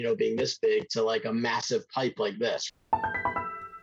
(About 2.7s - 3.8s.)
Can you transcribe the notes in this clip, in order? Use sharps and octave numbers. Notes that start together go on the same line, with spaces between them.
A5
G6
B6
B5
E6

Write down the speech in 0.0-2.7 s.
know, being this big to like a massive pipe like this,